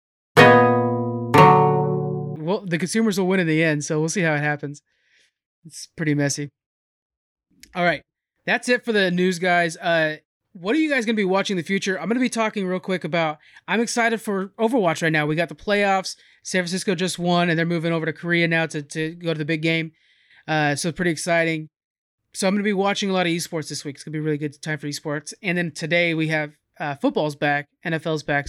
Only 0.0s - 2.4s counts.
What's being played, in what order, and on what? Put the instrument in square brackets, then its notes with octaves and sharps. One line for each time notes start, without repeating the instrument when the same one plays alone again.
[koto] A#2 B3 C#5 D#5
D3 F#3